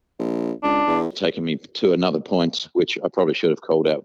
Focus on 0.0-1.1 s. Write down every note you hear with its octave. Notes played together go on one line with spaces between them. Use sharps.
A#1
C#2 D4
E2